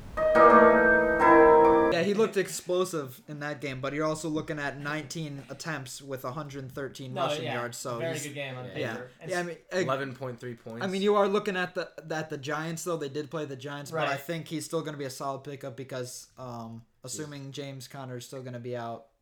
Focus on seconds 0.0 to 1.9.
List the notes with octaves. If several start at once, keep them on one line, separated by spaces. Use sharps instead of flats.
D#5
E3 G3 A#3 D#4
A3
D#3 C4 E4
D6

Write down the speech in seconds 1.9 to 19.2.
yeah, he looked explosive in that game, but you're also looking at 19 attempts with 113 No, rushing yeah, yards. So very good game on Yeah. paper. yeah, And yeah. I mean, uh, Eleven point three points. I mean, you are looking at the that the Giants though. They did play the Giants, but I think he's still going to be a solid pickup because, um, assuming James Conner is still going to be out.